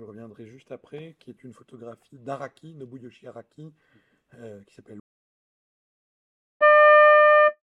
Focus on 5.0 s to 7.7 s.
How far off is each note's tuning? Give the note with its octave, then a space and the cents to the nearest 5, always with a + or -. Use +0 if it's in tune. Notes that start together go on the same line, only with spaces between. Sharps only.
D5 +40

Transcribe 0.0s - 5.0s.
reviendrai juste après, qui est une photographie d'Araki, Nobuyoshi Araki, qui s'appelle